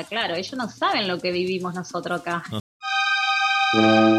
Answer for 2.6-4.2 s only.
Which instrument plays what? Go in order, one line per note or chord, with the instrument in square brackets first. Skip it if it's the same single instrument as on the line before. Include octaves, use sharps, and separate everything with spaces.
[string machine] G5 D#6
[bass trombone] A2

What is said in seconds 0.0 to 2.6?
Claro, ellos no saben lo que vivimos nosotros acá,